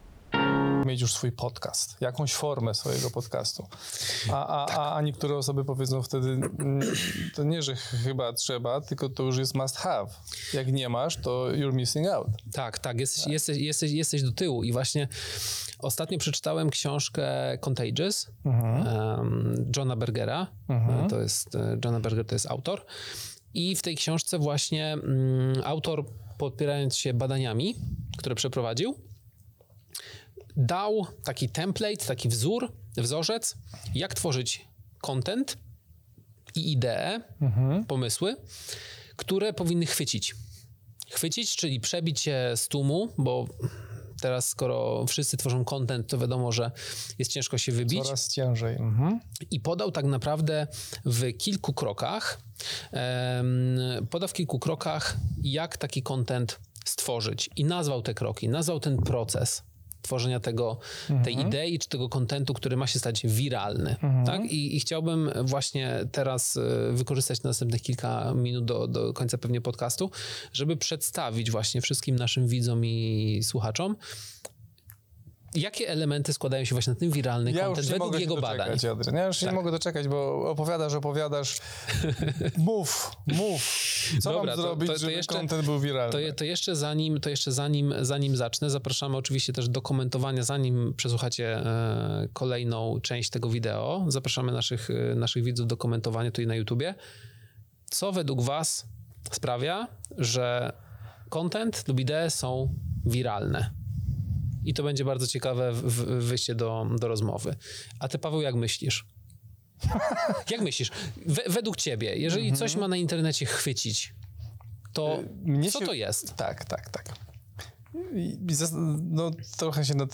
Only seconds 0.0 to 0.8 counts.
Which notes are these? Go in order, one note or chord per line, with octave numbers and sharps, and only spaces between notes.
C#2 C#3 F3 A#4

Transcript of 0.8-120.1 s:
mieć już swój podcast, jakąś formę swojego podcastu. A, a, a, a niektóre osoby powiedzą wtedy, mm, to nie, że chyba trzeba, tylko to już jest must have. Jak nie masz, to you're missing out. Tak, tak, jesteś, tak. Jesteś, jesteś, jesteś do tyłu i właśnie ostatnio przeczytałem książkę Contagious mhm. um, Johna Bergera. Mhm. To jest, e, Johna Berger to jest autor. I w tej książce właśnie um, autor podpierając się badaniami, które przeprowadził, dał taki template, taki wzór, wzorzec, jak tworzyć content i idee, mhm. pomysły, które powinny chwycić. Chwycić, czyli przebić się z tłumu, bo teraz skoro wszyscy tworzą content, to wiadomo, że jest ciężko się wybić. Coraz ciężej. Mhm. I podał tak naprawdę w kilku krokach, podał w kilku krokach, jak taki content stworzyć. I nazwał te kroki, nazwał ten proces tworzenia tego, tej idei czy tego kontentu, który ma się stać wiralny. Tak? I, I chciałbym właśnie teraz e, wykorzystać następnych kilka minut do, do końca pewnie podcastu, żeby przedstawić właśnie wszystkim naszym widzom i słuchaczom, jakie elementy składają się właśnie na ten wiralny Ja content według jego badań. doczekać, Adrian. Ja już Tak. nie mogę doczekać, bo opowiadasz, opowiadasz. mów, mów. Co Dobra, mam to- zrobić, to- to żeby jeszcze- content był wiralny? To, to jeszcze zanim, to jeszcze zanim, zanim zacznę, zapraszamy oczywiście też do komentowania, zanim przesłuchacie e, kolejną część tego wideo. Zapraszamy naszych, e, naszych widzów do komentowania tutaj na YouTubie. Co według Was sprawia, że content lub idee są wiralne? I to będzie bardzo ciekawe wyjście do, do rozmowy. A ty, Paweł, jak myślisz? jak myślisz? We, według ciebie, jeżeli coś ma na internecie chwycić, to Mnie co się- to jest? Tak, tak, tak. No, trochę się nad